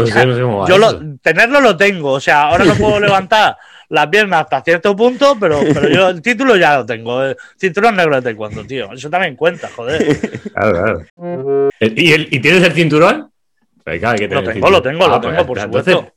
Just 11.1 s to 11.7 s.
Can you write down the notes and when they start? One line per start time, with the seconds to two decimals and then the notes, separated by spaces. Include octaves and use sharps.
11.20 F3
11.32 C3
11.41 C#3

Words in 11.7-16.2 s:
¿Y, el- y tienes el cinturón? Pues claro, que Lo tengo, lo tengo, lo pues tengo, por entonces, supuesto.